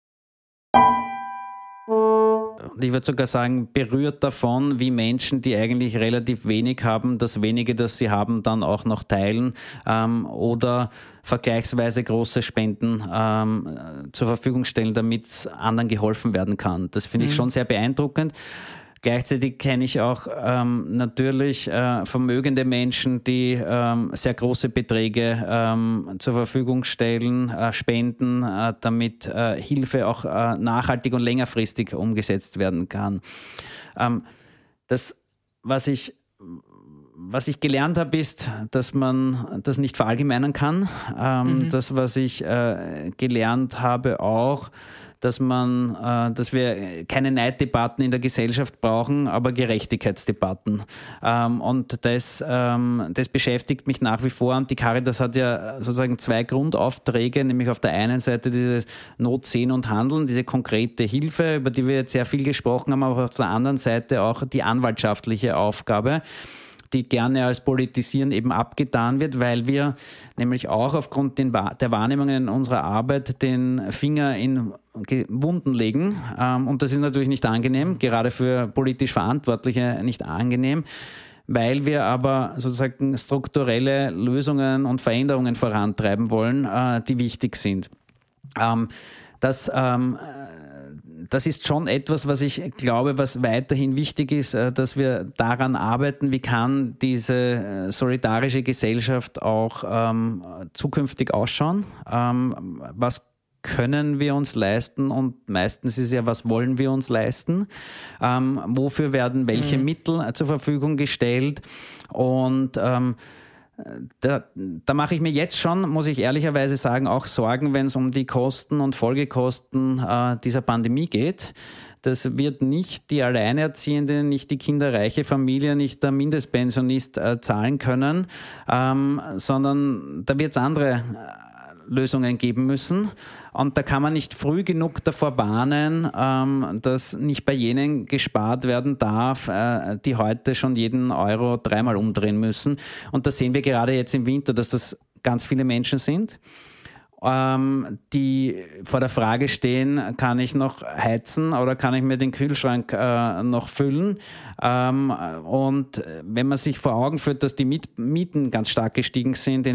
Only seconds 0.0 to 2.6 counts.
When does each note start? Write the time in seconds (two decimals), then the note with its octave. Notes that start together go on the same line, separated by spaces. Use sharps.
0.74 G5 B5
1.90 A3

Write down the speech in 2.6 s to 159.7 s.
Ich würde sogar sagen, sagen, berührt davon, wie Menschen, die eigentlich relativ wenig haben, das wenige, das sie haben, dann auch noch teilen ähm, oder vergleichsweise große Spenden ähm, zur Verfügung stellen, damit anderen geholfen werden kann. Das finde ich mhm. schon sehr beeindruckend. Gleichzeitig kenne ich auch ähm, natürlich äh, vermögende Menschen, die ähm, sehr große Beträge ähm, zur Verfügung stellen, äh, spenden, äh, damit äh, Hilfe auch äh, nachhaltig und längerfristig umgesetzt werden kann. Ähm, das, was ich was ich gelernt habe, ist, dass man das nicht verallgemeinern kann. Ähm, mhm. Das, was ich äh, gelernt habe auch, dass man, äh, dass wir keine Neiddebatten in der Gesellschaft brauchen, aber Gerechtigkeitsdebatten. Ähm, und das, ähm, das beschäftigt mich nach wie vor. Und die Caritas hat ja sozusagen zwei Grundaufträge, nämlich auf der einen Seite dieses Not sehen und handeln, diese konkrete Hilfe, über die wir jetzt sehr viel gesprochen haben, aber auf der anderen Seite auch die anwaltschaftliche Aufgabe die gerne als Politisieren eben abgetan wird, weil wir nämlich auch aufgrund der Wahrnehmungen unserer Arbeit den Finger in Wunden legen. Ähm, und das ist natürlich nicht angenehm, gerade für politisch Verantwortliche nicht angenehm weil wir aber sozusagen strukturelle Lösungen und Veränderungen vorantreiben wollen, äh, die wichtig sind. Ähm, das ähm, das ist schon etwas, was ich glaube, was weiterhin wichtig ist, äh, dass wir daran arbeiten, wie kann diese äh, solidarische Gesellschaft auch ähm, zukünftig ausschauen. Ähm, was können wir uns leisten und meistens ist ja, was wollen wir uns leisten? Ähm, wofür werden welche mhm. Mittel zur Verfügung gestellt? Und ähm, da, da mache ich mir jetzt schon, muss ich ehrlicherweise sagen, auch Sorgen, wenn es um die Kosten und Folgekosten äh, dieser Pandemie geht. Das wird nicht die Alleinerziehende, nicht die kinderreiche Familie, nicht der Mindestpensionist äh, zahlen können, ähm, sondern da wird es andere Lösungen geben müssen. Und da kann man nicht früh genug davor warnen, ähm, dass nicht bei jenen gespart werden darf, äh, die heute schon jeden Euro dreimal umdrehen müssen. Und da sehen wir gerade jetzt im Winter, dass das ganz viele Menschen sind ähm, die vor der Frage stehen, kann ich noch heizen oder kann ich mir den Kühlschrank äh, noch füllen? Ähm, und wenn man sich vor Augen führt, dass die Mieten ganz stark gestiegen sind in